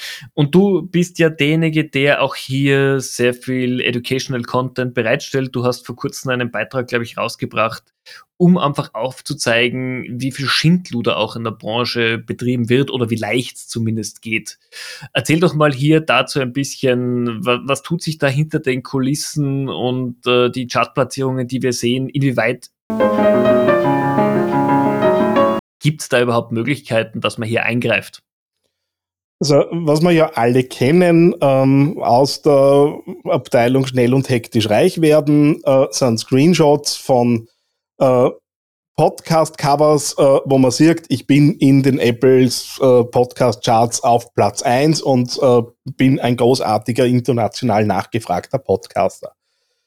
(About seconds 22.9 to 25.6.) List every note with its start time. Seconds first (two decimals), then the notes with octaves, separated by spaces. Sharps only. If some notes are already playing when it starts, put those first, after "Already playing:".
Already playing: A3
23.00 G#3 C5
23.18 G#3 D#5
23.34 B2
23.45 D#5
23.50 B2
23.67 F3 D5
23.84 C#3
24.02 C#3
24.18 G#3
24.36 F3
24.52 C#3
24.68 C#3
24.86 G#3
25.02 F#3 D#5
25.20 A2
25.36 A2 C#5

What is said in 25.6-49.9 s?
gibt es da überhaupt Möglichkeiten, dass man hier eingreift? Also, was wir ja alle kennen ähm, aus der Abteilung schnell und hektisch reich werden, äh, sind Screenshots von äh, Podcast-Covers, äh, wo man sieht, ich bin in den Apples äh, Podcast-Charts auf Platz eins und äh, bin ein großartiger, international nachgefragter Podcaster.